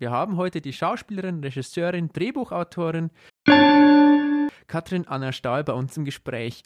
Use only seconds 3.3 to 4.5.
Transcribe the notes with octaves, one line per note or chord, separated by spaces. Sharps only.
D4 C#5 A5